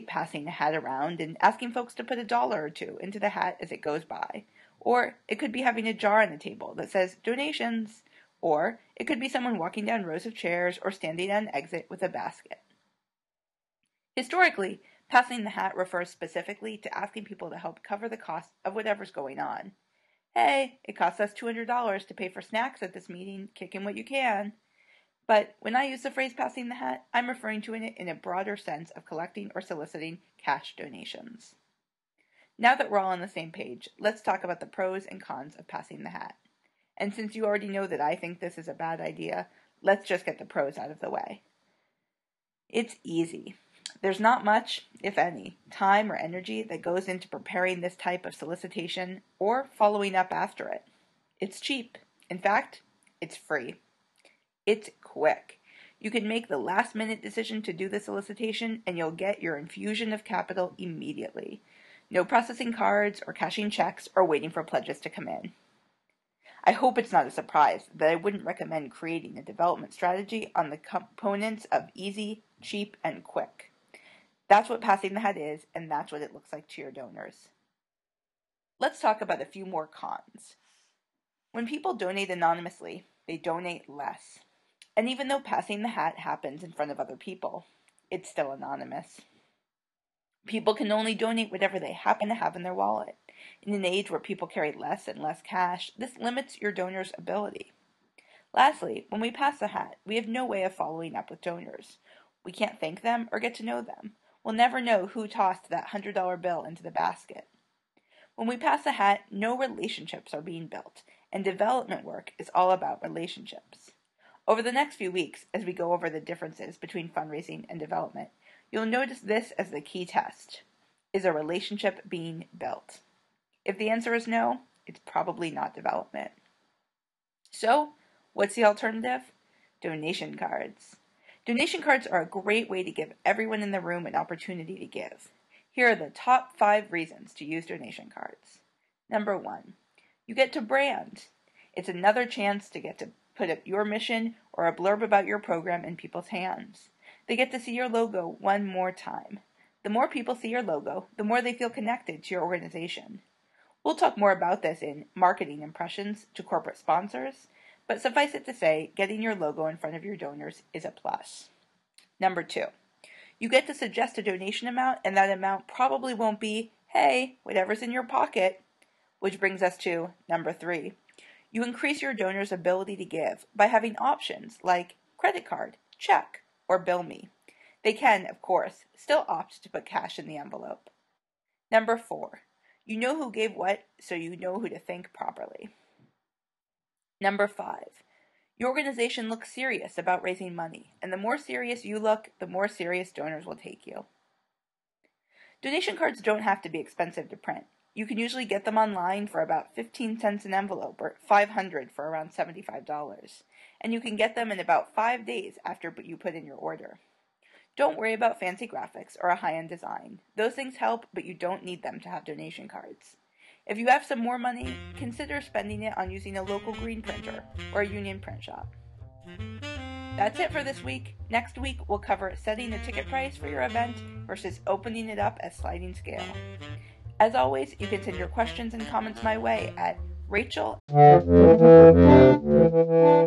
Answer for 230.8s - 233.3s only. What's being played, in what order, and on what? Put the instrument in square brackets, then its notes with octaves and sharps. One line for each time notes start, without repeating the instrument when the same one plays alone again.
[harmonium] D3
F2 F3
F2
E3 G3
A3
E3
A#3
F2
F2
C3 D4
D2
D2
E3
E3
E3
D4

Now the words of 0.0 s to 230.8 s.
passing a hat around and asking folks to put a dollar or two into the hat as it goes by. Or it could be having a jar on the table that says donations. Or it could be someone walking down rows of chairs or standing at an exit with a basket. Historically, passing the hat refers specifically to asking people to help cover the cost of whatever's going on. Hey, it costs us $200 to pay for snacks at this meeting, kick in what you can. But when I use the phrase passing the hat, I'm referring to it in a broader sense of collecting or soliciting cash donations. Now that we're all on the same page, let's talk about the pros and cons of passing the hat. And since you already know that I think this is a bad idea, let's just get the pros out of the way. It's easy. There's not much, if any, time or energy that goes into preparing this type of solicitation or following up after it. It's cheap. In fact, it's free. It's quick. You can make the last minute decision to do the solicitation and you'll get your infusion of capital immediately. No processing cards or cashing checks or waiting for pledges to come in. I hope it's not a surprise that I wouldn't recommend creating a development strategy on the components of easy, cheap, and quick. That's what passing the hat is, and that's what it looks like to your donors. Let's talk about a few more cons. When people donate anonymously, they donate less. And even though passing the hat happens in front of other people, it's still anonymous. People can only donate whatever they happen to have in their wallet. In an age where people carry less and less cash, this limits your donor's ability. Lastly, when we pass the hat, we have no way of following up with donors. We can't thank them or get to know them. We'll never know who tossed that $100 bill into the basket. When we pass a hat, no relationships are being built, and development work is all about relationships. Over the next few weeks, as we go over the differences between fundraising and development, you'll notice this as the key test. Is a relationship being built? If the answer is no, it's probably not development. So, what's the alternative? Donation cards. Donation cards are a great way to give everyone in the room an opportunity to give. Here are the top five reasons to use donation cards. Number one, you get to brand. It's another chance to get to put up your mission or a blurb about your program in people's hands. They get to see your logo one more time. The more people see your logo, the more they feel connected to your organization. We'll talk more about this in marketing impressions to corporate sponsors but suffice it to say, getting your logo in front of your donors is a plus. Number two, you get to suggest a donation amount, and that amount probably won't be, hey, whatever's in your pocket. Which brings us to number three. You increase your donor's ability to give by having options like credit card, check, or bill me. They can, of course, still opt to put cash in the envelope. Number four, you know who gave what, so you know who to thank properly. Number five, your organization looks serious about raising money, and the more serious you look, the more serious donors will take you. Donation cards don't have to be expensive to print. You can usually get them online for about 15 cents an envelope or 500 for around $75. And you can get them in about 5 days after you put in your order. Don't worry about fancy graphics or a high end design. Those things help, but you don't need them to have donation cards. If you have some more money, consider spending it on using a local green printer or a union print shop. That's it for this week. Next week, we'll cover setting the ticket price for your event versus opening it up at sliding scale. As always, you can send your questions and comments my way at rachel